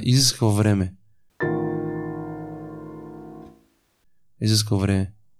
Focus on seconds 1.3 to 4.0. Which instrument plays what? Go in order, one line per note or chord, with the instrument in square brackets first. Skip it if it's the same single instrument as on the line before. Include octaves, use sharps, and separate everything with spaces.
[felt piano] A1 D#3 F4 A#4 A6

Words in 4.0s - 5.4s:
Изисква време.